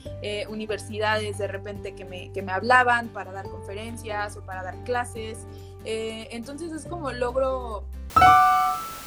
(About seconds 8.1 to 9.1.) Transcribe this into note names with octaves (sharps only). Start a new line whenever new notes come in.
F#5 D6 E6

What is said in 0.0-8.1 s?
eh, universidades de repente que me, que me, hablaban para dar conferencias o para dar clases. entonces es como logro